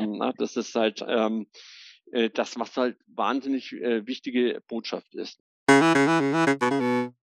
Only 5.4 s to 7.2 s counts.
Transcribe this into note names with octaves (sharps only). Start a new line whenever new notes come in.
C#3
E3
C#3
E3
C#3
E3
C#3
B2
C#3
B2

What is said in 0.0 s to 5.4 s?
Ähm, das ist halt ähm, äh, das, was halt wahnsinnig äh, wichtige Botschaft ist.